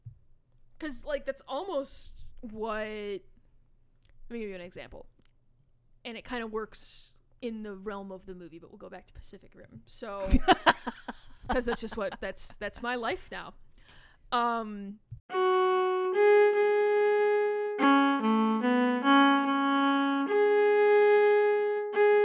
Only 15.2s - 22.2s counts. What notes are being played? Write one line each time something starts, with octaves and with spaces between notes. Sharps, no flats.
F#4
G#4
G#4
C#4
A3
B3
C#4
C#4
G#4
G#4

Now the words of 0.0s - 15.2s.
Because, like, that's almost what. Let me give you an example. And it kind of works in the realm of the movie, but we'll go back to Pacific Rim. So, because that's just what that's that's my life now. Um,